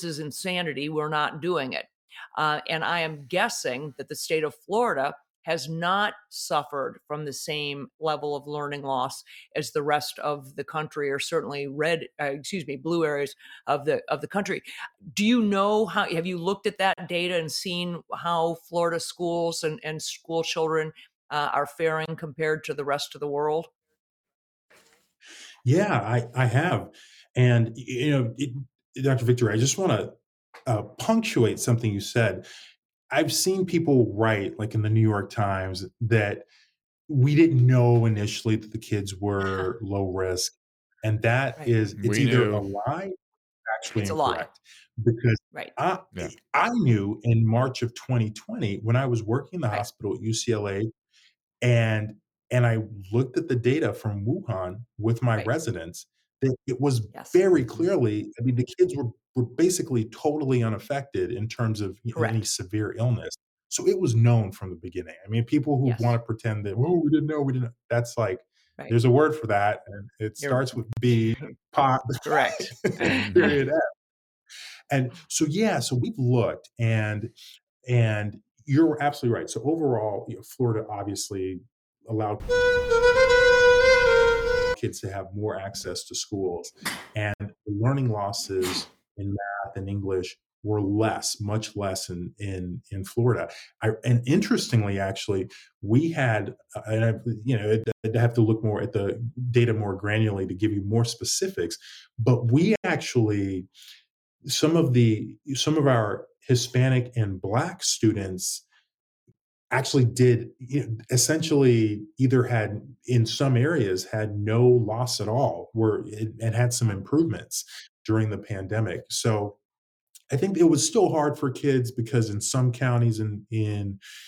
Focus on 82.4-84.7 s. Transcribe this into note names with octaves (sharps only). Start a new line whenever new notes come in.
B4
A#4
B4
C5
B4
C5
B4
A#4
B4